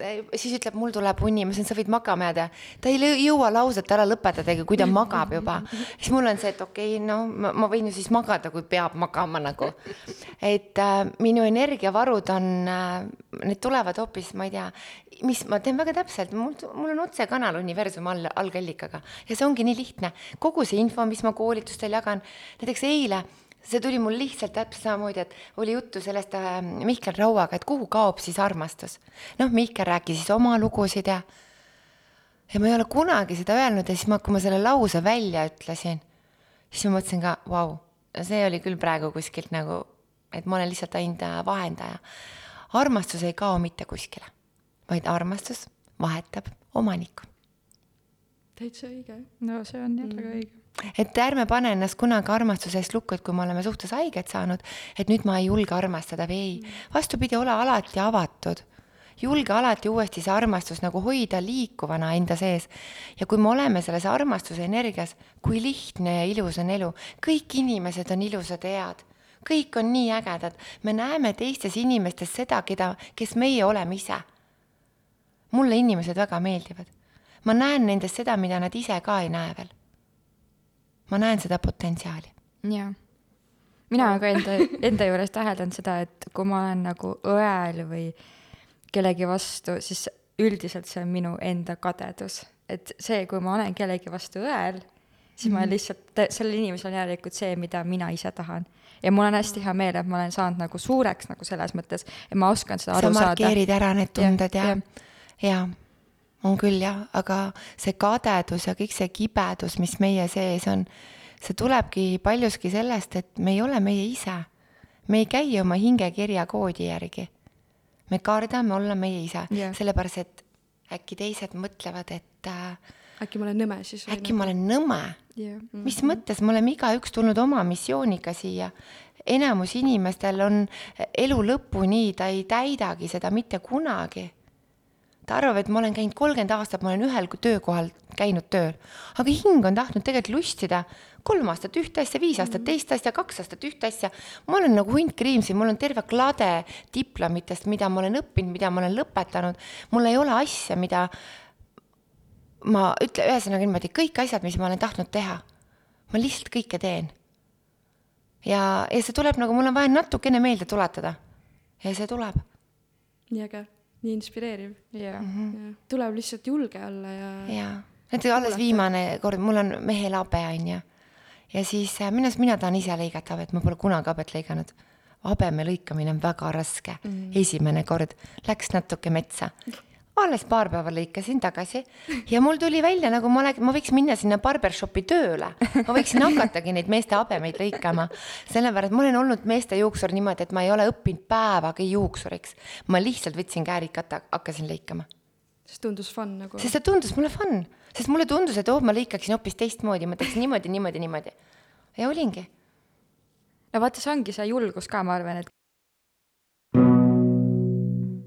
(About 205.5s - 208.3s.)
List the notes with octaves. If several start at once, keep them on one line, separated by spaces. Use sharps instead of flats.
B2 F#3 B3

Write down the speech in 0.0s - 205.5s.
siis ütleb, mul tuleb uni, ma ütlen, sa võid magama jääda. ta ei jõua lauset ära lõpetadagi, kui ta magab juba. siis mul on see, et okei okay,, no ma, ma võin ju siis magada, kui peab magama nagu. et äh, minu energiavarud on äh,, need tulevad hoopis, ma ei tea, mis ma teen väga täpselt, mul, mul on otsekanal universumi all, algallikaga ja see ongi nii lihtne. kogu see info, mis ma koolitustel jagan, näiteks eile see tuli mul lihtsalt täpselt samamoodi, et oli juttu sellest äh, Mihkel Rauaga, et kuhu kaob siis armastus. noh, Mihkel rääkis siis oma lugusid ja, ja ma ei ole kunagi seda öelnud ja siis ma, kui ma selle lause välja ütlesin, siis ma mõtlesin ka, vau, see oli küll praegu kuskilt nagu, et ma olen lihtsalt ainult äh, vahendaja. armastus ei kao mitte kuskile, vaid armastus vahetab omanikku. täitsa õige. no see on jah mm. õige et ärme pane ennast kunagi armastuse eest lukku, et kui me oleme suhtes haiget saanud, et nüüd ma ei julge armastada või ei. vastupidi, ole alati avatud. julge alati uuesti see armastus nagu hoida liikuvana enda sees. ja kui me oleme selles armastuse energias, kui lihtne ja ilus on elu, kõik inimesed on ilusad head kõik on nii ägedad, me näeme teistes inimestes seda, keda, kes meie oleme ise. mulle inimesed väga meeldivad. ma näen nendes seda, mida nad ise ka ei näe veel ma näen seda potentsiaali. jaa. mina olen ka enda, enda juures täheldanud seda, et kui ma olen nagu õel või kellegi vastu, siis üldiselt see on minu enda kadedus. et see, kui ma olen kellegi vastu õel, siis mm -hmm. ma mhm. lihtsalt, sellel inimesel on järelikult see, mida mina ise tahan. ja mul on hästi hea meel, et ma olen saanud nagu suureks nagu selles mõttes, et ma oskan seda aru saada. sa markeerid ära need tunded ja, ja, ja, ja on küll jah, aga see kadedus ja kõik see kibedus, mis meie sees on, see tulebki paljuski sellest, et me ei ole meie ise. me ei käi oma hingekirja koodi järgi. me kardame olla meie ise yeah., sellepärast et äkki teised mõtlevad, et äh,. äkki ma olen nõme siis. äkki ma olen nõme yeah.. Mm -hmm. mis mõttes, me oleme igaüks tulnud oma missiooniga siia. enamus inimestel on elu lõpuni, ta ei täidagi seda mitte kunagi ta arvab, et ma olen käinud kolmkümmend aastat, ma olen ühel töökohal käinud tööl. aga hing on tahtnud tegelikult lustida kolm aastat ühte asja, viis aastat teist asja, kaks aastat ühte asja. ma olen nagu hunt kriimsi, mul on terve klade diplomitest, mida ma olen õppinud, mida ma olen lõpetanud. mul ei ole asja, mida ma ütle, ühesõnaga niimoodi, kõik asjad, mis ma olen tahtnud teha, ma lihtsalt kõike teen. ja, ja see tuleb nagu, mul on vaja natukene meelde tuletada. ja see tuleb. nii äge, nii inspireeriv. jah mm -hmm.. tuleb lihtsalt julge olla ja. jaa, et alles viimane kord, mul on mehel habe, on ju. ja siis äh, minu arust mina tahan ise lõigata habet, ma pole kunagi habet lõiganud habeme lõikamine on väga raske mm. -hmm. esimene kord läks natuke metsa alles paar päeva lõikasin tagasi ja mul tuli välja, nagu ma oleks, ma võiks minna sinna barbershopi tööle. ma võiksin hakatagi neid meeste habemeid lõikama. sellepärast ma olen olnud meeste juuksur niimoodi, et ma ei ole õppinud päevagi juuksuriks. ma lihtsalt võtsin käärikata, hakkasin lõikama. sest tundus fun nagu. sest see tundus mulle fun, sest mulle tundus, et oh, ma lõikaksin hoopis teistmoodi, ma teeksin niimoodi, niimoodi, niimoodi. ja olingi no vaata, see ongi see julgus ka, ma arvan, et